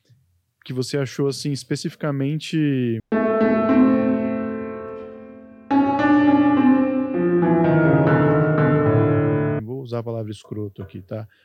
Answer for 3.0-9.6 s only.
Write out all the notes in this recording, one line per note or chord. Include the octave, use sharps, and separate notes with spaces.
A3
A3
C4
C#4
D4
C#4
C4
F3
E3
D#3
C#3
D3
D#3
D3
A2